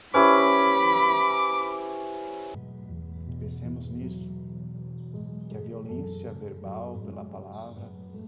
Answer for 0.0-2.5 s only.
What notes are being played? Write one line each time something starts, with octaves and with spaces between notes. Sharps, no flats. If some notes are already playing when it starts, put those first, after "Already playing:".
C#4 E4 G4 B4 C5 B5 D6